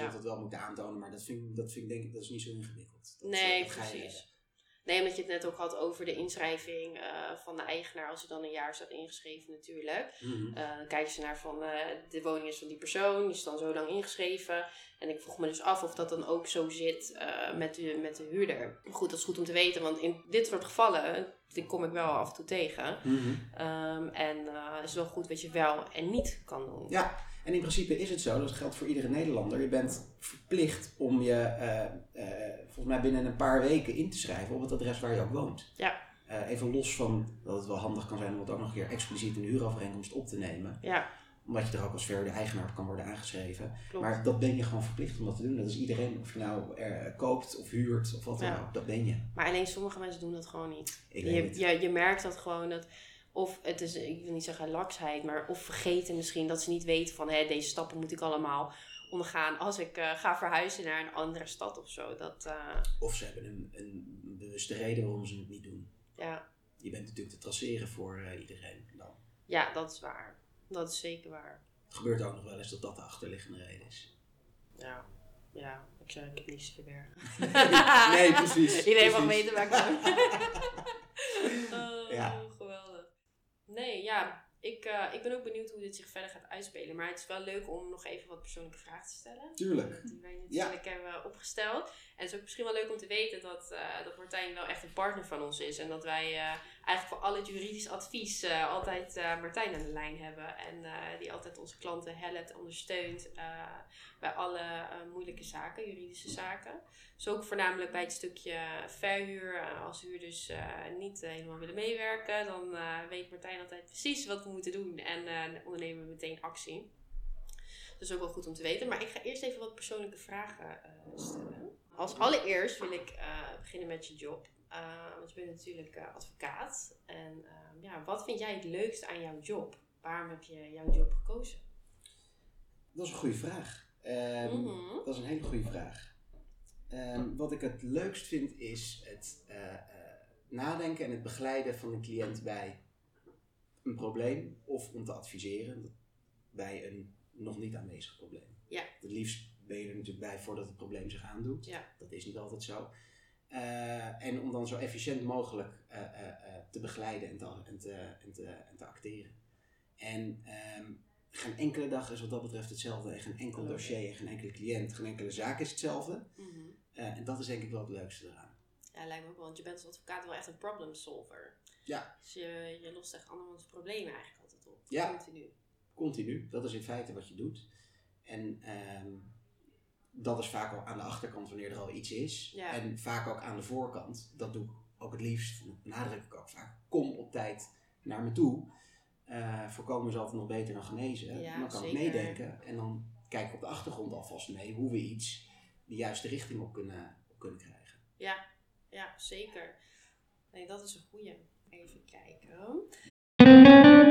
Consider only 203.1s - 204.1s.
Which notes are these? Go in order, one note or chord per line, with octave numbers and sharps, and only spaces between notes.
B3
C4
C#4
D4